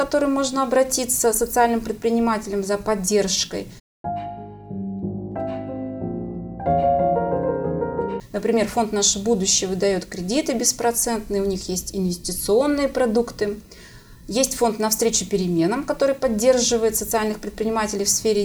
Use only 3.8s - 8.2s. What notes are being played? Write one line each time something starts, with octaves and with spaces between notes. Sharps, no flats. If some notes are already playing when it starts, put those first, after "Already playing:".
G#1 F5 G#5
G#3
G2
G#1
C4 E5 G5
C4
A#1
A#1
G5
E2 C#5 F5
C#5 F5
F3 C#5 F5
A#4 C#5
C#3 G#4 C5
C5
A#4
E2 G#4
A#4
G3 A#4